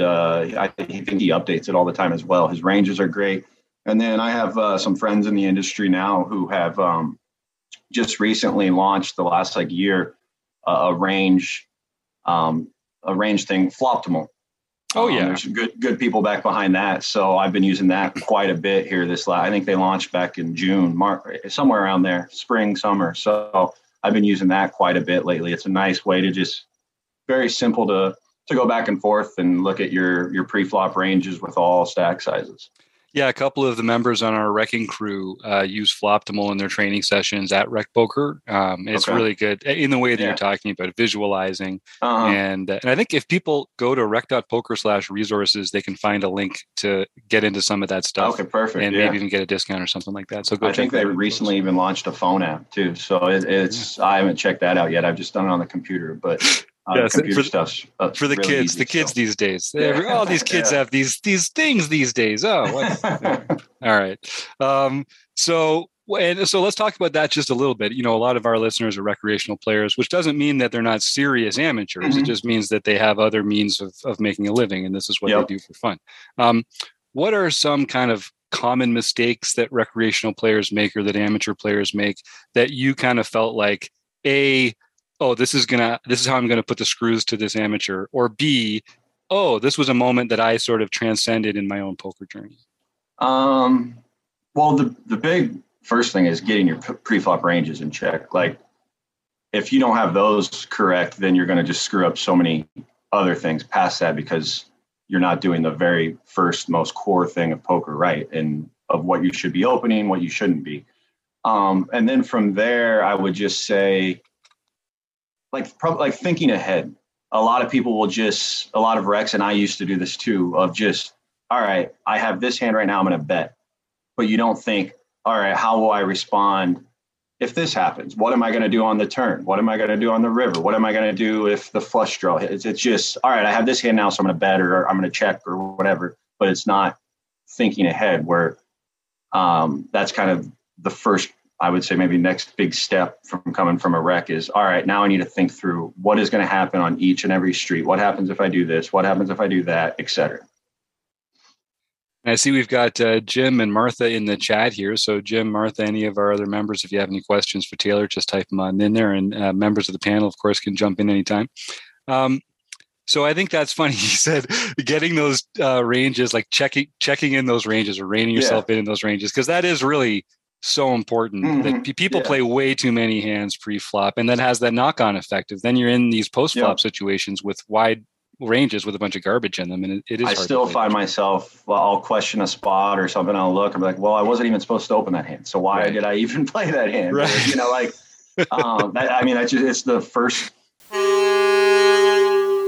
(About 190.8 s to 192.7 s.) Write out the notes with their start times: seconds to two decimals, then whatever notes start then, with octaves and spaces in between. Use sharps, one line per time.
190.93 G#3 G4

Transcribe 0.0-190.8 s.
Uh, I think he updates it all the time as well. His ranges are great. And then I have uh, some friends in the industry now who have um, just recently launched the last like year uh, a range, um, a range thing, Floptimal. Oh Um, yeah, there's good good people back behind that. So I've been using that quite a bit here. This last, I think they launched back in June, March, somewhere around there, spring, summer. So I've been using that quite a bit lately. It's a nice way to just very simple to to go back and forth and look at your your pre-flop ranges with all stack sizes. Yeah. A couple of the members on our wrecking crew uh, use Floptimal in their training sessions at Rec Poker. Um, it's Okay. really good in the way that Yeah. you're talking about visualizing. Uh-huh. And, uh, and I think if people go to rec.poker slash resources, they can find a link to get into some of that stuff okay, perfect. and yeah. maybe even get a discount or something like that. So go I think they recently even launched a phone app too. So it, it's I haven't checked that out yet. I've just done it on the computer, but Yes, computer for- stuff's uh, for the really kids, easy, the kids so. these days. Yeah. All these kids Yeah. have these these things these days. Oh, what? all right. Um, so and so let's talk about that just a little bit. You know, a lot of our listeners are recreational players, which doesn't mean that they're not serious amateurs. It Mhm. just means that they have other means of of making a living, and this is what Yep. they do for fun. Um, what are some kind of common mistakes that recreational players make or that amateur players make that you kind of felt like a oh this is gonna this is how i'm gonna put the screws to this amateur or b oh this was a moment that i sort of transcended in my own poker journey Um, well, the the big first thing is getting your pre-flop ranges in check. Like, if you don't have those correct, then you're going to just screw up so many other things past that because you're not doing the very first most core thing of poker right and of what you should be opening, what you shouldn't be. Um, and then from there, I would just say, like, probably like thinking ahead. A lot of people will just, a lot of Rex, and I used to do this too, of just all right, I have this hand right now, I'm going to bet. But you don't think, all right, how will I respond if this happens? What am I going to do on the turn? What am I going to do on the river? What am I going to do if the flush draw hits? It's just, all right, I have this hand now, so I'm going to bet or I'm going to check or whatever. But it's not thinking ahead where um, that's kind of the first, I would say, maybe next big step from coming from a wreck is, all right, now I need to think through what is going to happen on each and every street. What happens if I do this? What happens if I do that, et cetera. i see we've got uh, jim and martha in the chat here so jim martha any of our other members if you have any questions for taylor just type them on in there and uh, members of the panel of course can jump in anytime um, so I think that's funny. He said getting those uh, ranges, like checking checking in those ranges or reining Yeah. yourself in in those ranges, because that is really so important. That Mhm. pe- people Yeah. play way too many hands pre-flop, and that has that knock-on effect of then you're in these post-flop situations with wide ranges with a bunch of garbage in them, and it, it is. I still find myself, well, I'll question a spot or something. I'll look, I'm like, well, I wasn't even supposed to open that hand. So why Right. did I even play that hand? Or, Right. you know, like, um, that, I mean, that's just, it's the first